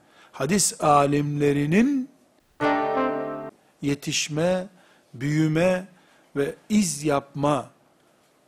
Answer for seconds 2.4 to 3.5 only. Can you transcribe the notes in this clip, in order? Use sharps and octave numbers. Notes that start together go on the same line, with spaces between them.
D3 A3 D4 D#4 G4
C4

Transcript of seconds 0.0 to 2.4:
hadis alimlerinin